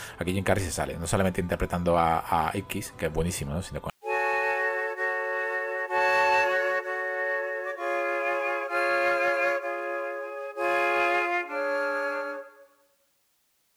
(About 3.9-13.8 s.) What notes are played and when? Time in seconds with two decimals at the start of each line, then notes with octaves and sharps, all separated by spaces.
4.02 F#4 A4 C#5 G#5
4.96 F#4 A4 C#5
5.88 F#4 A4 C#5 A5
6.82 F#4 A4 C#5
7.64 D6
7.75 F4 G#4 C#5 C#6
8.68 F4 G#4 C#5 F6
9.61 F4 G#4 C#5
10.54 F4 G#4 C#5
11.47 D4 G#4 C#5 F6